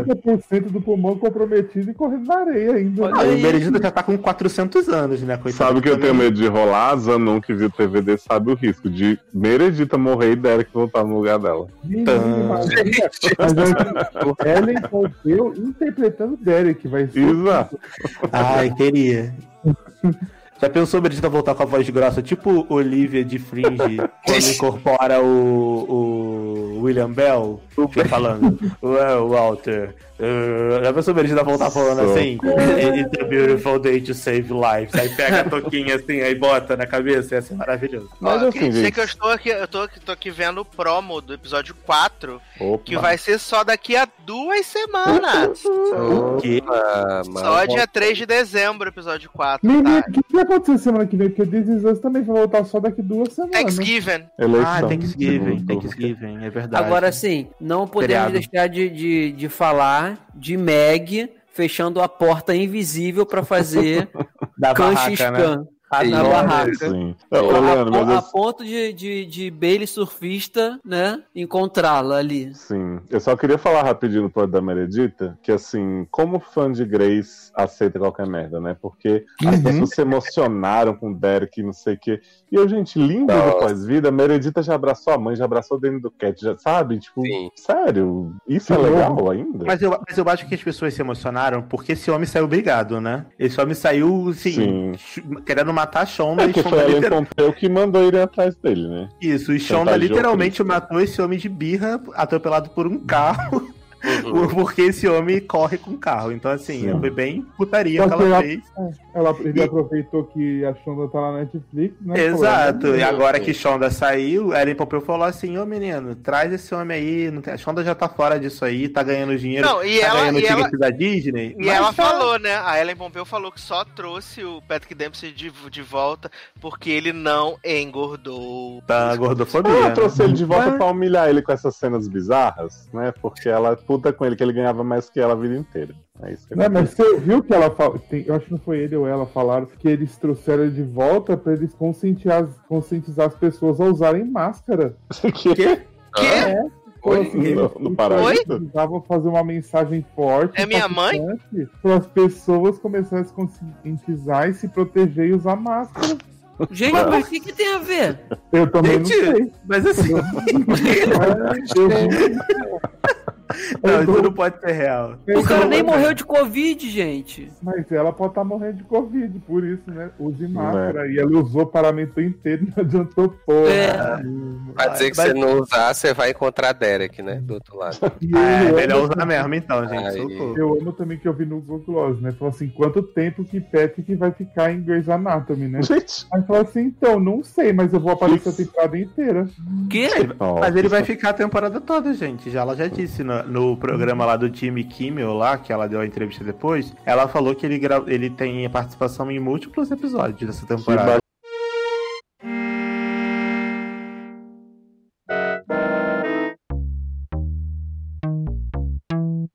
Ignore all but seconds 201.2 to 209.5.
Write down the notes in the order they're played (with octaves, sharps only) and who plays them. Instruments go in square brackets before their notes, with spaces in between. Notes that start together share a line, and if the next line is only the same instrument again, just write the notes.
[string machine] A#4
C6
[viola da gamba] G3 A#3
[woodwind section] F#2 C#3 F#3 D#5 E5 F#5
D#3 E3 F#3 G#3 C4 F4
E3 A3 C4 D#4
[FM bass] C#2
D#2
D#3
A#1
C#2
E3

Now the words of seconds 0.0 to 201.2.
80% do pulmão comprometido e correndo na areia ainda. Olha Ah, e aí. o Meredita já tá com 400 anos, né? Coitado Sabe que eu tenho medo de rolar? A Zanon que viu o TVD sabe o risco de Meredita morrer e Derek voltar no lugar dela. Imagina. Mas vai- Ellen Pompeu interpretando Derek, vai ser. Exato. Ai, queria. Já pensou Meredita voltar com a voz grossa, tipo Olivia de Fringe, quando incorpora o, o William Bell, fica falando, well, Walter, uh, já pensou Meredita voltar falando assim, it's a beautiful day to save lives, aí pega a toquinha assim, aí bota na cabeça, ia ser maravilhoso. Mas Ó, assim, queria dizer gente. que eu estou aqui, eu tô, aqui- tô aqui vendo o promo do episódio 4, Opa. que vai ser só daqui a duas semanas. O quê? Ah, Só dia 3 de dezembro, episódio 4. Menino, Tá? o que vai acontecer semana que vem? Porque This Is Us também vai voltar só daqui duas semanas. Thanksgiving. Eleição. Ah, Thanksgiving. Thanksgiving, é verdade. Agora sim, não podemos Feriado. deixar de, de, de falar de Meg fechando a porta invisível pra fazer da barraca, né? Ah, na barraca. Sim. A, Ô, Leandro, a- mas a eu, ponto de, de, de Bailey surfista, né? Encontrá-la ali. sim. eu só queria falar rapidinho plano da Meredita, que assim, como fã de Grace, aceita qualquer merda, né? Porque as Uhum. pessoas se emocionaram com o Derek e não sei o quê. E eu, gente, lindo Nossa. do pós-vida, a Meredita já abraçou a mãe, já abraçou dentro do Cat, já sabe? Tipo, Sim. sério, isso é Que legal ainda? Mas eu, mas eu acho que as pessoas se emocionaram porque esse homem saiu brigado, né? Esse homem saiu, assim, Sim. querendo matar a Shonda. É e que Shonda foi ela liter- Pompeu que mandou ele atrás dele, né? Isso, e Shonda Chantageou literalmente matou esse homem de birra atropelado por um carro. Uhum. Porque esse homem corre com o carro. Então, assim, Sim. foi bem putaria Só que ela ela- fez. Ela, ele E- aproveitou que a Shonda tá na Netflix, né? Exato. Falou, E agora que Shonda saiu, Ellen Pompeu falou assim: Ô menino, traz esse homem aí. Não tem... A Shonda já tá fora disso aí, tá ganhando dinheiro. Não, e tá ela- ganhando e ela- da Disney. E ela tá- falou, né? A Ellen Pompeu falou que só trouxe o Patrick Dempsey de, de volta porque ele não engordou. Tá gordofobia. Ela trouxe ele de volta Mas- pra humilhar ele com essas cenas bizarras, né? Porque ela é puta com ele, que ele ganhava mais que ela a vida inteira. É isso que Né, mas você viu que ela falou? Eu acho que não foi ele ou ela falaram que eles trouxeram ele de volta pra eles conscientizar, conscientizar as pessoas a usarem máscara. que? Quê? Quê? Oi? No, no paraíso? Precisava fazer uma mensagem forte. É minha mãe? Para as pessoas começarem a se conscientizar e se proteger e usar máscara. Gente, mas o que, que tem a ver? Eu também Gente, não sei. Mas assim. Eu não, isso não pode ser real. O cara nem morreu de Covid, gente. Mas ela pode estar morrendo de Covid, por isso, né? Use máscara. E ela usou o paramento inteiro, não adiantou porra. É. Pra dizer que você não usar, você vai encontrar Derek, né? Do outro lado. E Ah, é melhor usar mesmo então, gente. Aí. Eu amo também que eu vi no Google né? Falou assim, quanto tempo que Patrick vai ficar em Grey's Anatomy, né? Gente, Aí falou assim, então, não sei, mas eu vou aparecer a temporada inteira. Que? Mas ele vai ficar a temporada toda, gente. Já ela já disse no, no programa lá do time Kimmel lá, que ela deu a entrevista depois, ela falou que ele, gra- ele tem participação em múltiplos episódios dessa temporada.